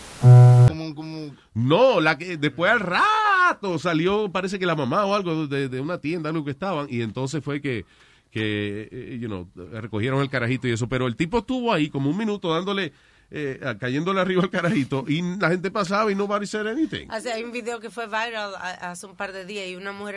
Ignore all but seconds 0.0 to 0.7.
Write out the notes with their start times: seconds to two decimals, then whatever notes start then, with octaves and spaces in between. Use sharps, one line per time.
0.22 B2